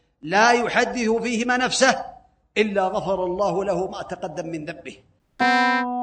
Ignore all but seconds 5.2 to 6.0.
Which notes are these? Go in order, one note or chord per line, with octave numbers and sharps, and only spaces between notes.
B3 C4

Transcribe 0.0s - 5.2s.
لا يحدث فيهما نفسه إلا غفر الله له ما تقدم من ذنبه.